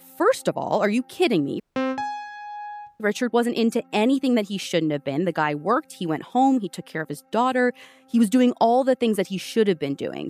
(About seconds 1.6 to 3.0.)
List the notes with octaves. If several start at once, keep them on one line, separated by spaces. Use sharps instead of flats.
C4
G#5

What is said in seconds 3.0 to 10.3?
Richard wasn't into anything that he shouldn't have been. The guy worked, he went home, he took care of his daughter, he was doing all the things that he should have been doing.